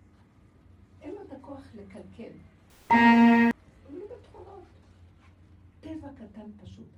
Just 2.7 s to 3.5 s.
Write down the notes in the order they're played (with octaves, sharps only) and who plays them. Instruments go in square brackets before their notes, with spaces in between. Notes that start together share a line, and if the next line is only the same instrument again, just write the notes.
[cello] A#3 [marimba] A#5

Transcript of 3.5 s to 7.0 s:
הוא לא בתכונות. טבע קטן פשוט.